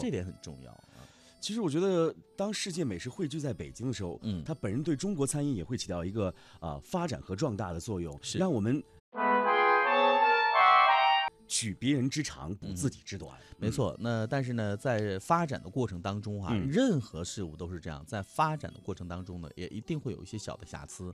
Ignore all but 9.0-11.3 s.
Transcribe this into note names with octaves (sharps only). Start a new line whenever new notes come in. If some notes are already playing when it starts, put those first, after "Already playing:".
G#3 A3 B3 B4
F4 G#4 B4 G5 C6
B3 C4 G#4 C#5 A5
A#4 A5
D5 E5 F#5 G5 C6 C#6
G5 A#5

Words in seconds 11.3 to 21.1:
取别人之长，补嗯自己之短。没错，那但是呢，在发展的过程当中啊，嗯任何事物都是这样，在发展的过程当中呢，也一定会有一些小的瑕疵嗯，。